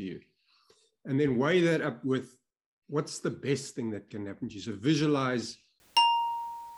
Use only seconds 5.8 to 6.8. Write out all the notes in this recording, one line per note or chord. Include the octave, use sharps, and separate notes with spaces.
A#5